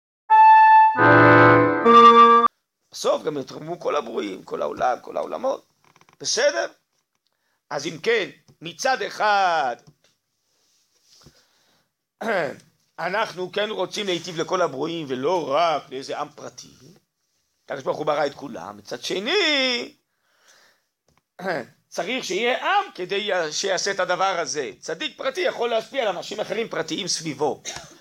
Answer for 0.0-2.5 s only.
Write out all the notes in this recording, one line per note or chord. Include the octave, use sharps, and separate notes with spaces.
A5
E2 A#2 B3 C4 D4
A#3 D6